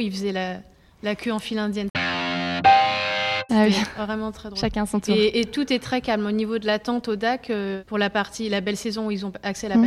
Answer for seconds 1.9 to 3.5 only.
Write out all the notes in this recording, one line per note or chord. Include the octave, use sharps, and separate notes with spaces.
F2
C5 D#5 G5